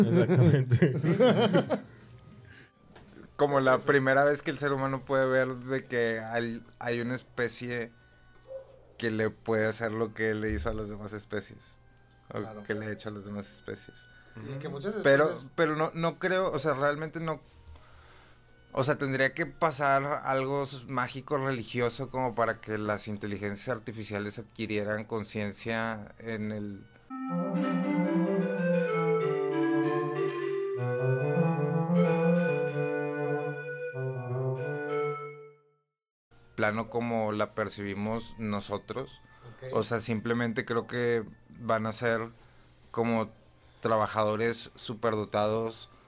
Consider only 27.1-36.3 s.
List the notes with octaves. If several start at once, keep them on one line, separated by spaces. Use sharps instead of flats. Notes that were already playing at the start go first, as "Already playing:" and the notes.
Already playing: C4
F3
G3
F3 D4
G3 C4
F3
G3 D4
F3
G3 E4
F3
G3 G4
F3
B4
G3
F3 C5
B4
E3 A4
D3 G4
E4
F4
G4
F4
G4
B2 B4
C3
D3
F3
E3
D3
E3
F3
A4
E3 B4
E3
F3
B4
D3
D3 B4
C3
B2
B2
C3
D3 B4
A4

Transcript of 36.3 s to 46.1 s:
plano como la percibimos nosotros. O sea, simplemente creo que van a ser como trabajadores superdotados